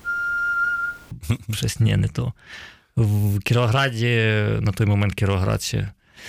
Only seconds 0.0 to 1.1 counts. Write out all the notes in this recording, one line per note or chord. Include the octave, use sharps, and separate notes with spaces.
F6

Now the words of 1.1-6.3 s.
щось ні, не то. в Кіровограді, на той момент Кіровоград ще